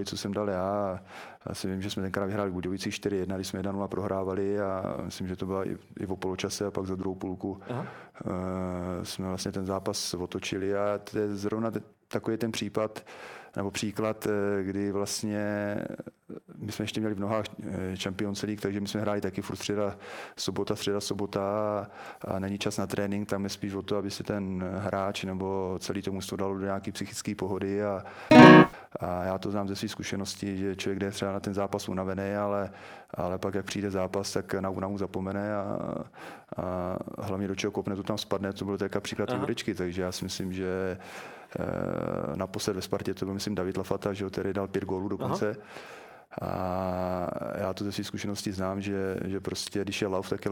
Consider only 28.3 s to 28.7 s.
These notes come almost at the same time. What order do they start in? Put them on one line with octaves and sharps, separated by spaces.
D#4 B3 D#3 F#3 A#3